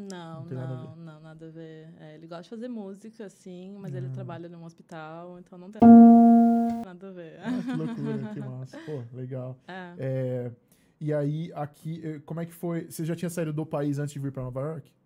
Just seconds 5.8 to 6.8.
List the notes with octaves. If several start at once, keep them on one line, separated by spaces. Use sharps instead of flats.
A#3